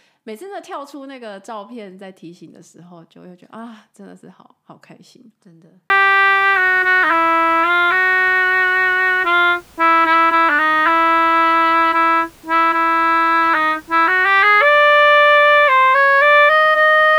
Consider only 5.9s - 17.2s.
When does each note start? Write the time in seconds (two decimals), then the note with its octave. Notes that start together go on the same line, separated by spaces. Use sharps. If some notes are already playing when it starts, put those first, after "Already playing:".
Already playing: G4
6.58 F#4
6.84 F#4
7.04 D#4
7.11 E4
7.65 F4
7.91 F#4
9.25 F4
9.79 E4
10.06 E4
10.32 E4
10.50 D4
10.59 D#4
10.87 E4
11.94 E4
12.46 E4
12.74 E4
13.54 D#4
13.90 E4
14.08 F#4
14.26 G4
14.43 G#4
14.62 D5
15.68 C5
15.95 C#5
16.22 D5
16.49 D#5
16.76 D#5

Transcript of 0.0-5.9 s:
每次呢跳出那个照片在提醒的时候，就会觉得啊，真的是好好开心，真的。